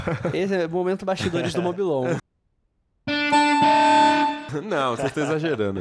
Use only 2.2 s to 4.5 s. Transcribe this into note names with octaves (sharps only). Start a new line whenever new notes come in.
D4
D4 A5
D4 D#5